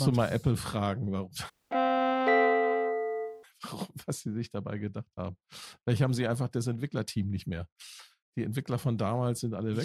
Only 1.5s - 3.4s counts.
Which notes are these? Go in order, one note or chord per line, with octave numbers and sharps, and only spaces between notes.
C4 F5
A4 F5 B6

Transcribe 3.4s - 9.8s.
warum, was sie sich dabei gedacht haben. Vielleicht haben sie einfach das Entwicklerteam nicht mehr. Die Entwickler von damals sind alle weg.